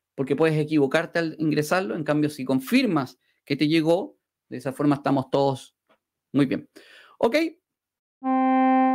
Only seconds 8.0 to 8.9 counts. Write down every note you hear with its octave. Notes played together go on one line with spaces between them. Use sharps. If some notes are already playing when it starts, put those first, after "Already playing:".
C4